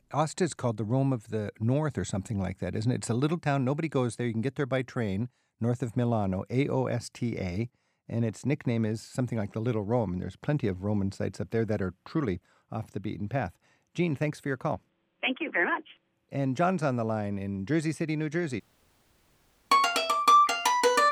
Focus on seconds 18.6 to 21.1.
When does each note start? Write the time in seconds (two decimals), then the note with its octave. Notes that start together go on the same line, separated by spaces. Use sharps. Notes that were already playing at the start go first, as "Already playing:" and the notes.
19.71 C#6
19.84 F5
19.96 E5
20.10 D6
20.28 D6
20.49 F5
20.65 B5
20.83 B4
20.97 D5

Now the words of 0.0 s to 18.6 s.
Aosta is called the Rome of the North or something like that, isn't it? It's a little town. Nobody goes there. You can get there by train north of Milano, A O S T A. And its nickname is something like the Little Rome. And there's plenty of Roman sites up there that are truly off the beaten path. Gene, thanks for your call. Thank you very much. And John's on the line in Jersey City, New Jersey.